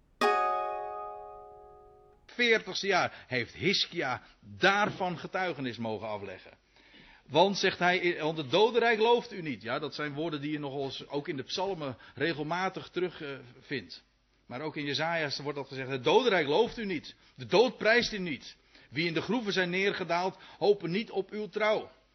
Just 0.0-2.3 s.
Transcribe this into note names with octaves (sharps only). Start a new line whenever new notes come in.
F#4 G#4 C#5 D#5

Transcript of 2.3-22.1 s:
veertigste jaar, heeft Hiskia daarvan getuigenis mogen afleggen. Want, zegt hij, want het dodenrijk looft u niet. Ja, dat zijn woorden die je nog eens, ook in de psalmen regelmatig terugvindt. maar ook in Jezaja wordt dat gezegd, het dodenrijk looft u niet. De dood prijst u niet. Wie in de groeven zijn neergedaald, hopen niet op uw trouw.